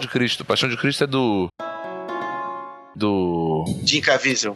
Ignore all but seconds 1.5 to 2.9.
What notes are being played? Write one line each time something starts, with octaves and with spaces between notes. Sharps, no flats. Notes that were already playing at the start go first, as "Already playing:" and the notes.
C#4 E4
F#3
C#4 F4
F4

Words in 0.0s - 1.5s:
de Cristo. Paixão de Cristo é do.